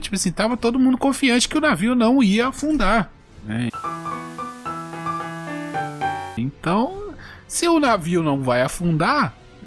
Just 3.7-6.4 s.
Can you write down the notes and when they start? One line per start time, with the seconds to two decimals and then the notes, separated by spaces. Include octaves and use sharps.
3.73 E6
3.84 E3 D6
4.05 D6
4.11 B3 C#6
4.38 B3 D6
4.65 E3 E6
4.93 E3
5.06 D6
5.20 E3
5.47 D4
5.74 D3 G5
6.01 F#2 G5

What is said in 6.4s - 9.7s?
Então, se o navio não vai afundar,